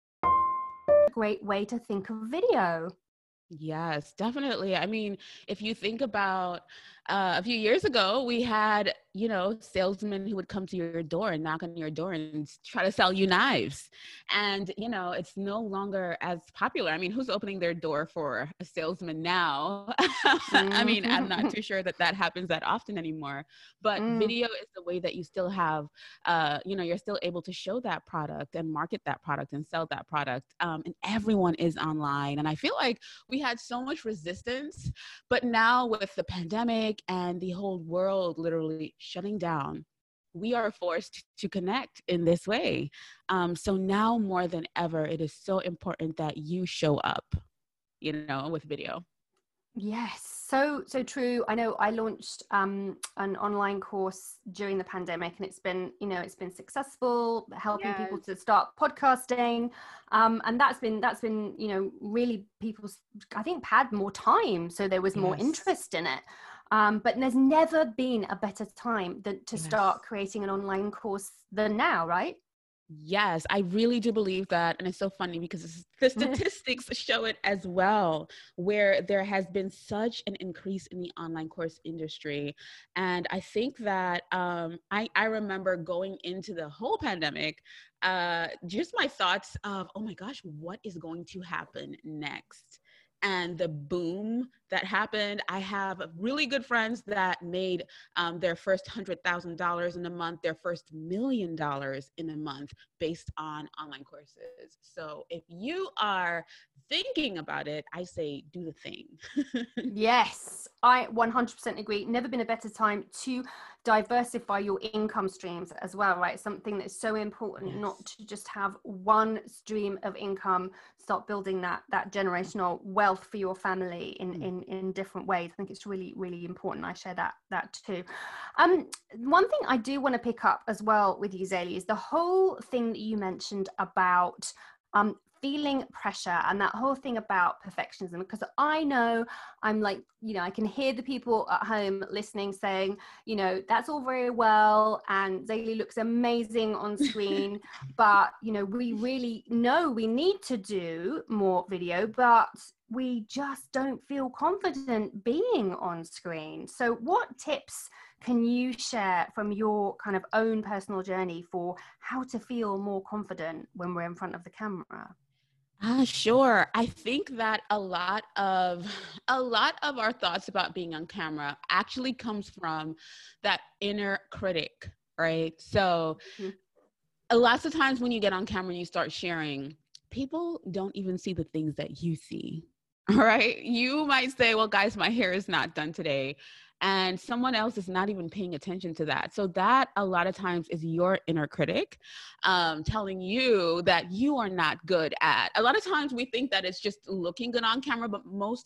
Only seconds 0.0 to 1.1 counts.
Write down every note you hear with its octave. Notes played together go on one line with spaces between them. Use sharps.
C6
D5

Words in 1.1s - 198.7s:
great way to think of video Yes, definitely. I mean, if you think about uh, a few years ago, we had, you know, salesmen who would come to your door and knock on your door and try to sell you knives. And, you know, it's no longer as popular. I mean, who's opening their door for a salesman now? I mean, I'm not too sure that that happens that often anymore. But mm. video is the way that you still have, uh, you know, you're still able to show that product and market that product and sell that product. Um, and everyone is online. And I feel like we had so much resistance, but now with the pandemic and the whole world literally shutting down, we are forced to connect in this way. Um, so now more than ever, it is so important that you show up, you know, with video. Yes, so so true. I know I launched um, an online course during the pandemic, and it's been you know it's been successful, helping yes. people to start podcasting, um, and that's been that's been you know really people I think had more time, so there was more yes. interest in it. Um, but there's never been a better time than to yes. start creating an online course than now, right? Yes, I really do believe that. And it's so funny because the statistics show it as well, where there has been such an increase in the online course industry. And I think that um, I, I remember going into the whole pandemic, uh, just my thoughts of, oh my gosh, what is going to happen next? and the boom that happened. I have really good friends that made um, their first $100,000 in a month, their first million dollars in a month based on online courses. So if you are thinking about it, I say do the thing. yes, I 100% agree. Never been a better time to diversify your income streams as well, right? Something that's so important yes. not to just have one stream of income, start building that that generational wealth for your family in mm. in in different ways. I think it's really, really important. I share that that too. Um, one thing I do want to pick up as well with you, XayLi, is the whole thing that you mentioned about um, feeling pressure and that whole thing about perfectionism because i know i'm like you know i can hear the people at home listening saying you know that's all very well and XayLi looks amazing on screen but you know we really know we need to do more video but we just don't feel confident being on screen. So, what tips can you share from your kind of own personal journey for how to feel more confident when we're in front of the camera? Ah, sure. I think that a lot of a lot of our thoughts about being on camera actually comes from that inner critic, right? So, mm-hmm. lots of times when you get on camera and you start sharing, people don't even see the things that you see right? You might say, well, guys, my hair is not done today. And someone else is not even paying attention to that. So, that a lot of times is your inner critic um, telling you that you are not good at. A lot of times we think that it's just looking good on camera, but most